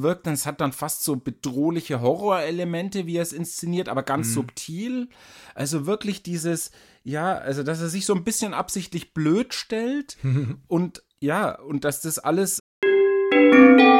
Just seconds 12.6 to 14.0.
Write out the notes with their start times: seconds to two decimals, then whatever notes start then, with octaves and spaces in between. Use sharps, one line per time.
12.83 G4
13.32 D4 B4
13.52 B3 C4 D7
13.78 A4 F#5 G5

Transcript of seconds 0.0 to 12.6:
wirkt dann, es hat dann fast so bedrohliche Horrorelemente, wie er es inszeniert, aber ganz mhm. subtil. Also wirklich dieses, ja, also dass er sich so ein bisschen absichtlich blöd stellt und ja, und dass das alles